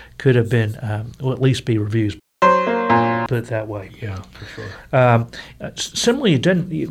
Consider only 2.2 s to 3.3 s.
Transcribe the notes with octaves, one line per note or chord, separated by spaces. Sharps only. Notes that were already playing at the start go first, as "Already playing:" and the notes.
F#3 C5
A#3
A#2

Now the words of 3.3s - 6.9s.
Put it that way. Yeah, for sure. Um, uh, similarly, you didn't.